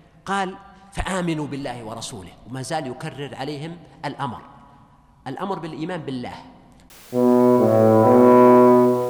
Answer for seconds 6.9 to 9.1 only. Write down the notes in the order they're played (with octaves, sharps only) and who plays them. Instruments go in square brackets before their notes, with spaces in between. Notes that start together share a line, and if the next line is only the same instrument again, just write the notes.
[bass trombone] B2
A2
B2